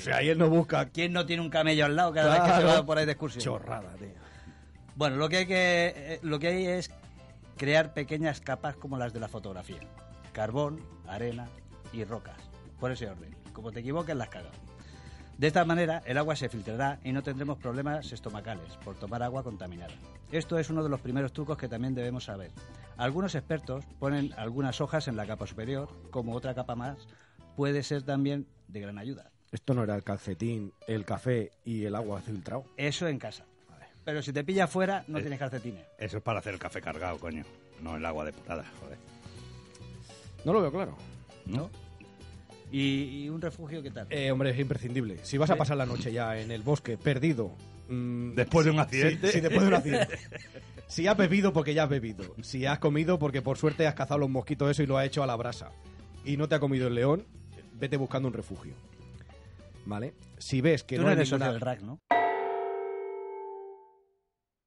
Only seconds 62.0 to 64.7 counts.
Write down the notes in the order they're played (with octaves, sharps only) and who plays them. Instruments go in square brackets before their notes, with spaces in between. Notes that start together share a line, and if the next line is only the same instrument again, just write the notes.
[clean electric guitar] G4 A4 A#4 [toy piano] F5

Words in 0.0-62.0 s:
O sea, y él no busca... ¿Quién no tiene un camello al lado cada vez que se va por ahí de excursión? Chorrada, tío. Bueno, lo que hay que eh, lo que hay es crear pequeñas capas como las de la fotografía. Carbón, arena y rocas. Por ese orden. Como te equivoques, las cagas. De esta manera, el agua se filtrará y no tendremos problemas estomacales por tomar agua contaminada. Esto es uno de los primeros trucos que también debemos saber. Algunos expertos ponen algunas hojas en la capa superior, como otra capa más puede ser también de gran ayuda. Esto no era el calcetín, el café y el agua filtrado. Eso en casa. Pero si te pilla fuera, no Eh. tienes calcetines. Eso es para hacer el café cargado, coño. No el agua depurada, joder. No lo veo claro. ¿No? ¿Y, y un refugio qué tal? Eh, hombre, es imprescindible. Si vas a pasar la noche ya en el bosque, perdido... mm, Después de un accidente. Si, después de un accidente. si has bebido, porque ya has bebido. Si has comido, porque por suerte has cazado los mosquitos eso y lo has hecho a la brasa. Y no te ha comido el león, vete buscando un refugio. ¿Vale? Si ves que Tú no, no eres ninguna- socio del RAC, ¿no?